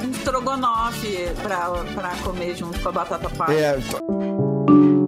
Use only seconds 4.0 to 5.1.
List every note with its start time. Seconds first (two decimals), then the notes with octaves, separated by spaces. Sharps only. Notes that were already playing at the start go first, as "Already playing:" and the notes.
Already playing: E4
4.09 G3
4.38 C#3
4.68 F#3 D4